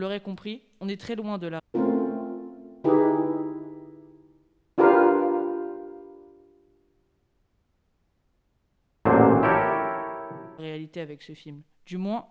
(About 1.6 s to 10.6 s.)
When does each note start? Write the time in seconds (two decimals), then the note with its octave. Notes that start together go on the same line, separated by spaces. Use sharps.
1.74 A3 C4 C#4 F4 A#4
2.84 D3 D#4 E4 G4 G#4 B4
4.78 D4 F4 G4 A#4 B4 F5
9.05 A1 A#2 D3 F#3 C5
9.43 E4 G4 A4 A#4 C#5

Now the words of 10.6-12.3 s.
réalité avec ce film. Du moins,